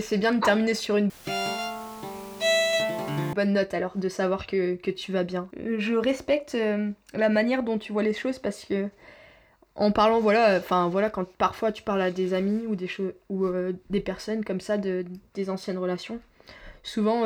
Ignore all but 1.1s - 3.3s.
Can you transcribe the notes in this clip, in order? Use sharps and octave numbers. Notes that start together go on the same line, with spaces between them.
G3 F5
A3
G3
E5
A3
F3
G3
D3
F3